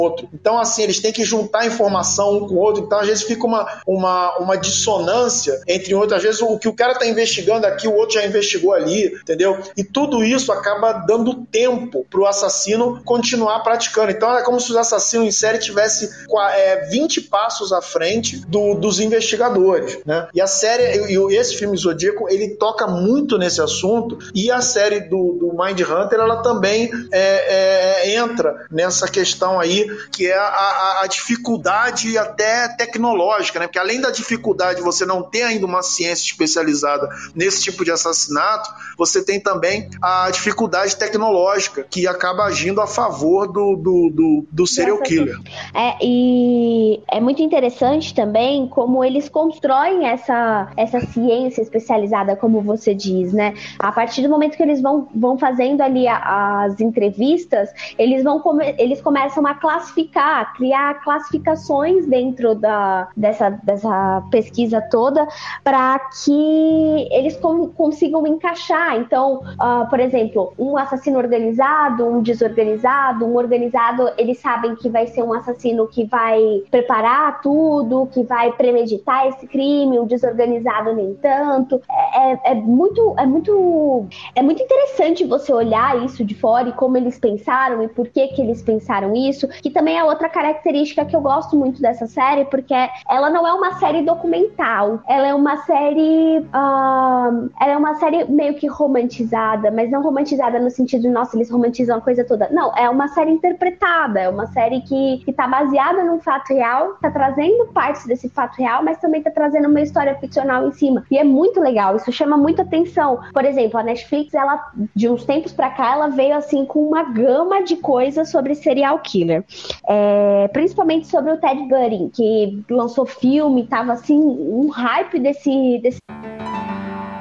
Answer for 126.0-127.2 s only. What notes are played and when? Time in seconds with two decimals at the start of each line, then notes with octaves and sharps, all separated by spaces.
126.09 D2
126.23 A3
126.39 D2
126.46 B5
126.53 G2 A5
126.68 G2
126.84 G3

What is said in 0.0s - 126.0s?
outro. Então, assim, eles têm que juntar informação um com o outro. Então, às vezes, fica uma, uma, uma dissonância entre outros. Às vezes, o que o cara está investigando aqui, o outro já investigou ali, entendeu? E tudo isso acaba dando tempo para o assassino continuar praticando. Então, é como se o assassino em série tivesse é, 20 passos à frente do, dos investigadores, né? E a série, e esse filme Zodíaco, ele toca muito nesse assunto e a série do, do Mind Hunter, ela também é, é, entra nessa questão aí que é a, a, a dificuldade até tecnológica, né? Porque além da dificuldade você não ter ainda uma ciência especializada nesse tipo de assassinato, você tem também a dificuldade tecnológica que acaba agindo a favor do, do, do, do serial killer. É, e é muito interessante também como eles constroem essa, essa ciência especializada, como você diz, né? A partir do momento que eles vão, vão fazendo ali a, as entrevistas, eles vão come, eles começam a classificar, criar classificações dentro da, dessa, dessa pesquisa toda para que eles com, consigam encaixar. Então, uh, por exemplo, um assassino organizado, um desorganizado, um organizado, eles sabem que vai ser um assassino que vai preparar tudo, que vai premeditar esse crime, um desorganizado nem tanto. É, é, é muito, é muito, é muito interessante você olhar isso de fora e como eles pensaram e por que que eles pensaram isso, que também é outra característica que eu gosto muito dessa série, porque ela não é uma série documental, ela é uma série, uh, ela é uma série meio que romantizada, mas não romantizada no sentido de, nossa, eles romantizam a coisa toda. Não, é uma série interpretada, é uma série que, que tá baseada num fato real, tá trazendo partes desse fato real, mas também tá trazendo uma história ficcional em cima. E é muito legal, isso chama muita atenção. Por exemplo, a Netflix, ela, de uns tempos pra cá, ela veio assim com uma gama de coisas sobre serial killer. É, principalmente sobre o Ted Bundy, que lançou filme, tava assim, um hype desse, desse